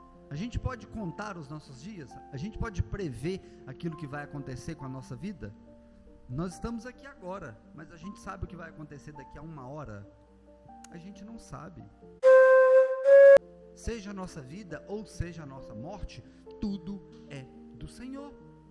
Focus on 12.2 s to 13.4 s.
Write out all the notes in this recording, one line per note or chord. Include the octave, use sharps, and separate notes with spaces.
C5
C#5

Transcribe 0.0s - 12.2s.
A gente pode contar os nossos dias? A gente pode prever aquilo que vai acontecer com a nossa vida? Nós estamos aqui agora, mas a gente sabe o que vai acontecer daqui a uma hora? A gente não sabe.